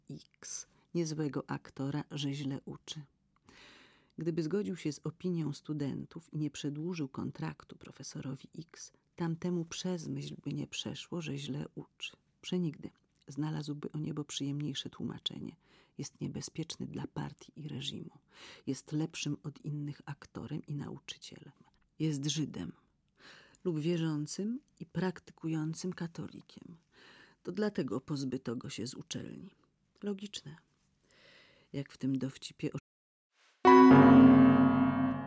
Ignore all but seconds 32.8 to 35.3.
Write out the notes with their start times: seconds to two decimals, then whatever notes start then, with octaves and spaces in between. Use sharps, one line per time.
33.65 C4 F#4 B5
33.90 G1 C#3 A#3